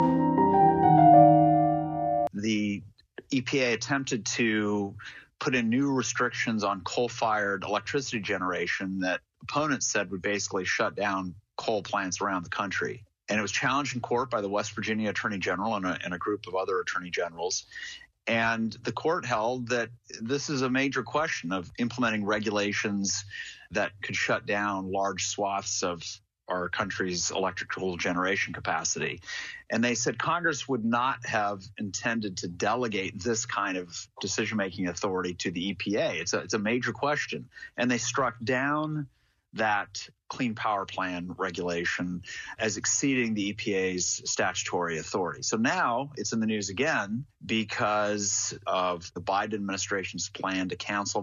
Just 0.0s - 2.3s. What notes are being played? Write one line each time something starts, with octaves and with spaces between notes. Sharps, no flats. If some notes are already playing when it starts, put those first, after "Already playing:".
Already playing: E3 C4 A#5
D4
G3 A#5
G5
E3
G5
D#3 F#5
F5
D#3
D5